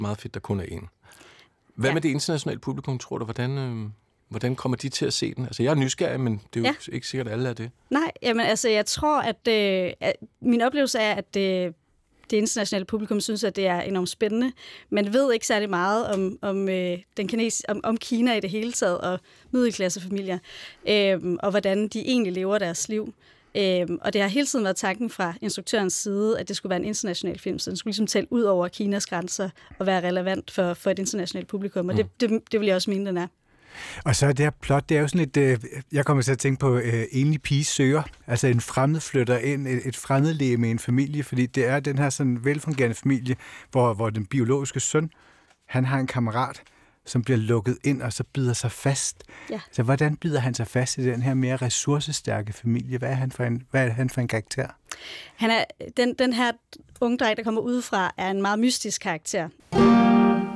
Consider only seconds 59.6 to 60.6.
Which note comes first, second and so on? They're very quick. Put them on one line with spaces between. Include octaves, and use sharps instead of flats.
F3 G4 A#3 G3